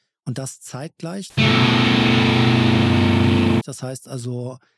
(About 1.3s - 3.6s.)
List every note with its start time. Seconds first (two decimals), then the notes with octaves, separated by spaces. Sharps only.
1.39 B2 A3